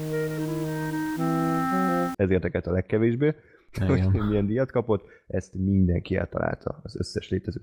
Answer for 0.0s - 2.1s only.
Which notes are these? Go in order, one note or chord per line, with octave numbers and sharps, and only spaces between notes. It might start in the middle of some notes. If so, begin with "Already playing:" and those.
Already playing: D#3
A#4
A#4
D#4
E4
D#4
D#4
E3 C4
F#3
F3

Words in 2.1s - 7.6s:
ez érdekelt a legkevésbé, hogy milyen díjat kapott, ezt mindenki eltalálta, az összes létező